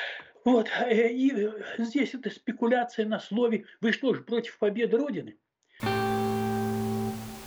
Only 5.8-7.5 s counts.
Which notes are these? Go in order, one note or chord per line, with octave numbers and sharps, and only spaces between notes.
A2 G4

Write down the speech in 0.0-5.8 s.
Вот, э, и здесь это спекуляция на слове. Вы что же, против победы Родины?